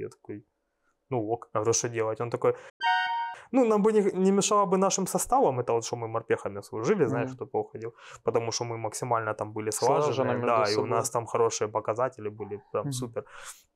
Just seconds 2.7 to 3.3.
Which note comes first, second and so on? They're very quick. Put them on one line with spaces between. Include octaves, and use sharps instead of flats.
G6 A#5 F#5